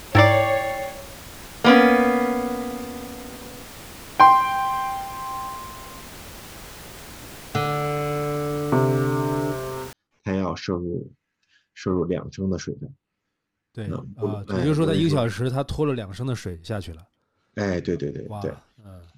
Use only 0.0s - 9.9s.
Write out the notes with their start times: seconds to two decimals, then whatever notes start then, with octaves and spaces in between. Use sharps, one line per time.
0.15 G#2 E4 A#4 C#5 D5 G5 A6 C7
1.64 A#3 B3 C#4
4.20 G5 C6
7.55 D3
8.72 C3